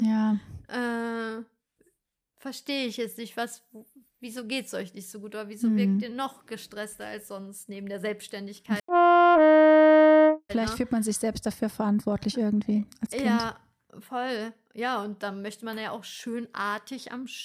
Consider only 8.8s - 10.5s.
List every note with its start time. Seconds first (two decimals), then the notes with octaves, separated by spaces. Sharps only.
8.91 F4
9.36 D#4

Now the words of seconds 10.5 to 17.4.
vielleicht ne? fühlt man sich selbst dafür verantwortlich irgendwie als Kind. Ja, voll. Ja, und dann möchte man ja auch schön artig am,